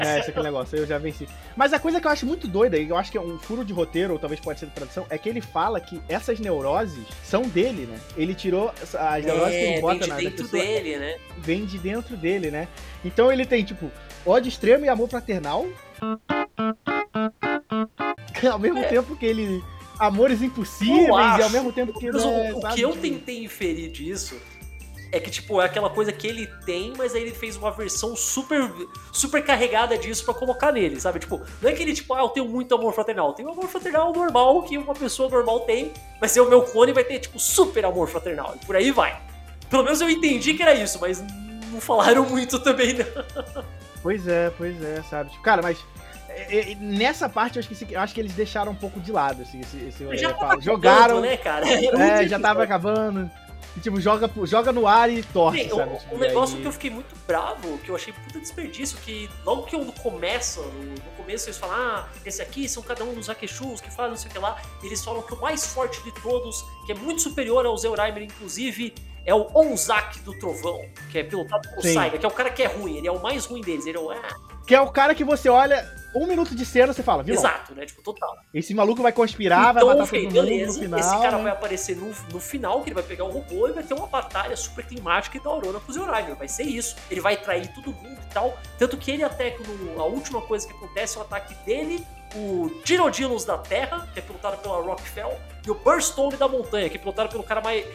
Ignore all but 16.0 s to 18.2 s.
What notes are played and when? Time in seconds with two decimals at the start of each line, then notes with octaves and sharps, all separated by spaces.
16.02 A3
16.30 D4 F4 G#4
16.59 A3
16.87 D4 F4 G#4
17.15 A3
17.43 D4 F4 G#4
17.72 A3
18.00 D4 F4 G#4